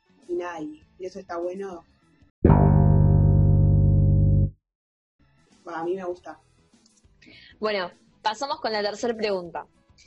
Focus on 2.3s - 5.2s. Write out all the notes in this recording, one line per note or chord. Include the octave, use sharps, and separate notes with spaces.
G1 D#2